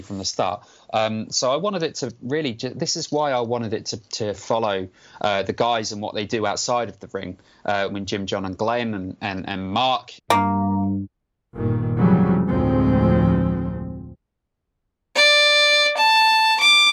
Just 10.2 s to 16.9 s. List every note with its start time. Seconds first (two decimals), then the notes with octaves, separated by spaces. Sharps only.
10.30 G2 A#3
11.54 G1 A#2 D#3
11.97 F1 F2 C#3 E3 F#3 G3
12.48 F1 D2 A2 F3 G#3 C4
15.16 D5
15.98 A5
16.61 D6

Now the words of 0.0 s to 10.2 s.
from the start. Um, so I wanted it to really. This is why I wanted it to, to follow uh, the guys and what they do outside of the ring. Uh, mean, Jim, John, and Glenn, and and, and Mark